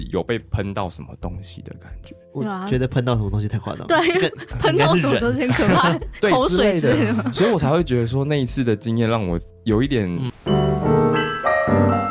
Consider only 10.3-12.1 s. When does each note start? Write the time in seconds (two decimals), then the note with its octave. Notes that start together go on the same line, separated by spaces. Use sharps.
10.46 D2 G3 F#4 F#7
10.82 E1 D#3 A#3 A4
11.13 E6 G6 G#6 B6 E7 F#7
11.43 C#5 D#5 F5 D6 A#6
11.67 G2 C#3 G3 A#3 B3
11.89 F5 E6